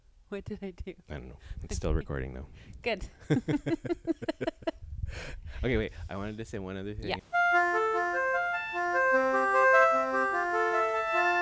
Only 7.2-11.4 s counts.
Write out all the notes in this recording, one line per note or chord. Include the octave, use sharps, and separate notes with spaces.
F5
F4
A4
F4
C5
F5
A5
F4
C5
C4
G4
C5
E5
C4
G4
F4
A4
E5
A5
F4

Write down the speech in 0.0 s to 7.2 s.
What did I do? I don't know. It's still recording though. Good. Okay, wait. I wanted to say one other thing Yeah.